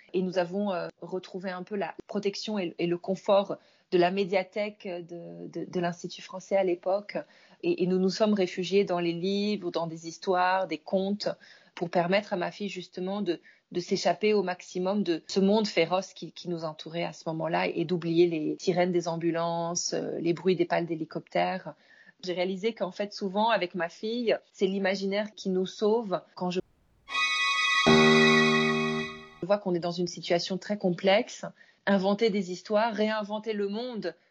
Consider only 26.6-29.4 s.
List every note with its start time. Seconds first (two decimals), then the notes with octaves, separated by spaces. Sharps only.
27.11 C#6 D#6 B6
27.87 D#2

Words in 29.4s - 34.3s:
vois qu'on est dans une situation très complexe. Inventer des histoires, réinventer le monde